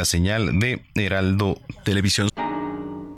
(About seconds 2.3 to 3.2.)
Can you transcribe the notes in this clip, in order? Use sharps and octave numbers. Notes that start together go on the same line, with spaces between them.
F#2 D#3 D4 G#4 G5 A#5